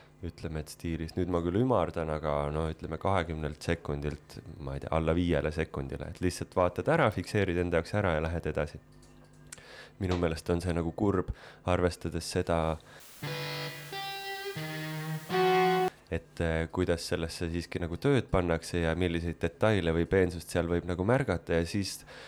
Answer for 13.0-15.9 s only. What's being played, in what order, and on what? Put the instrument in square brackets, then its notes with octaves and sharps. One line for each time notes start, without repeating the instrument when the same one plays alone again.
[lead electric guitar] D3 B4
G4
D#3
[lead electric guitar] F3 F4 [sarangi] F#4